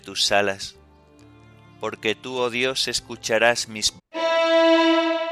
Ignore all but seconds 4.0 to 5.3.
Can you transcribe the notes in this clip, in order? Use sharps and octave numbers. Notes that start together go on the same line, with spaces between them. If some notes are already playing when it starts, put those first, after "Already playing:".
E4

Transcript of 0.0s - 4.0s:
tus alas porque tú, oh Dios, escucharás mis